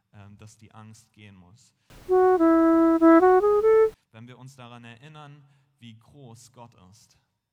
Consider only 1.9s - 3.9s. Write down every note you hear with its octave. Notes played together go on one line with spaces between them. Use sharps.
F#4
E4
E4
F#4
G#4
A4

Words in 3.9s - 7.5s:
Wenn wir uns daran erinnern, wie groß Gott ist,